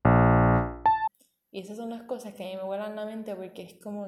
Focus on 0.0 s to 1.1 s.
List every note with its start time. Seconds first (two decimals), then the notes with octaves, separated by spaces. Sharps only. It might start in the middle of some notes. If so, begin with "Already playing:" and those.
0.05 A#1
0.86 A5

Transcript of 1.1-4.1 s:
Y esas son las cosas que a mí me vuelan la mente porque es como